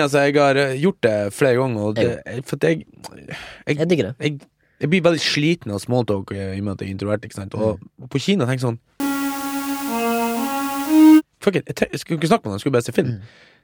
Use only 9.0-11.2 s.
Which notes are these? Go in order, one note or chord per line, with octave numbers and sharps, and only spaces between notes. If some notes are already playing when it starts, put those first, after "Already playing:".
Already playing: C#4
C#4
A#3
C#4
D#4